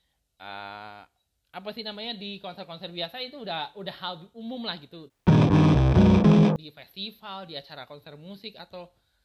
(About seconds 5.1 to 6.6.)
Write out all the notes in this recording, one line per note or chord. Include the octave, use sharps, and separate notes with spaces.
G2 A#2 D#3 F#3
G2 D#3
C2
B1 F#2 F#3 G#3
D#3 E3 G#3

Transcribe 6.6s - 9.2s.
Di festival di acara konser musik atau